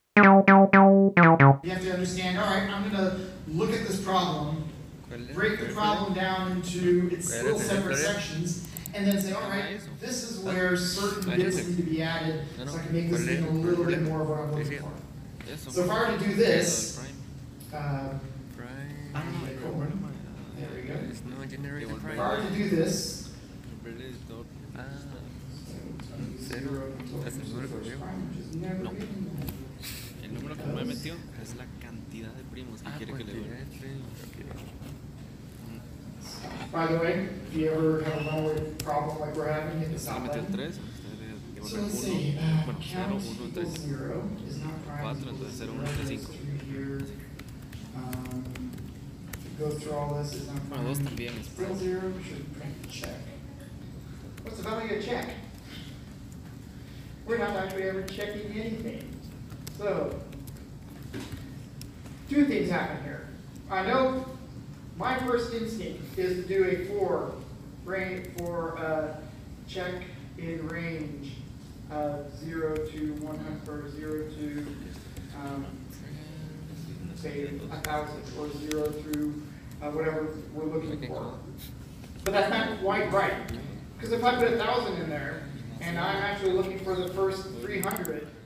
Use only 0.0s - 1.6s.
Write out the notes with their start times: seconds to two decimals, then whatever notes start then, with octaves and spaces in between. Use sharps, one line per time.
0.17 G#3
0.23 G3
0.48 G3
0.73 G3
1.17 F3
1.23 E3
1.40 C#3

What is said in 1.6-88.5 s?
You have to understand. All right, I'm going to look at this problem, break the problem down into its little separate sections, and then say, all right, this is where certain bits need to be added, so I can make this thing a little bit more of what I'm looking for. So if I were to do this, el Prime. Uh, prime. I don't like, Bueno, There we go. es no generate if I were to do this, Volver el editor. Ah, zero ¿Estás seguro conmigo? never No. been there. El número que me metió es la cantidad de primos que ah, quiere que le cantidad dé. de Prime, ok. By the way, if you ever have a runaway problem like we're having, hit the Usted le stop metió button. 3, usted le So devuelve let's see, 1, uh, bueno, 0, count 1, equals 3. zero is not prime. Cuatro, equals entonces zero, era uno, tres, goes cinco. through here. Um, to go through all this is not Bueno, dos prime. también es Still prime. zero, we should print check. What's the value of check? We're not actually ever checking anything. So, two things happen here. I know my first instinct is to do a for, range, for, uh, check in range of zero to one hundred, or zero to, um, say, a thousand, or zero through, uh, whatever we're looking for. But that's not quite right. Because if I put a thousand in there, and I'm actually looking for the first 300,